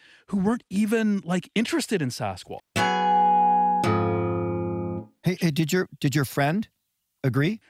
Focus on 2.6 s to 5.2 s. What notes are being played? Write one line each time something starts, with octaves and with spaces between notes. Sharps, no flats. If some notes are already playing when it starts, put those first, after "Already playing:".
F#3 B3 G#4 G#5
F2 G#2 F3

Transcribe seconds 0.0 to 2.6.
who weren't even like interested in Sasquatch.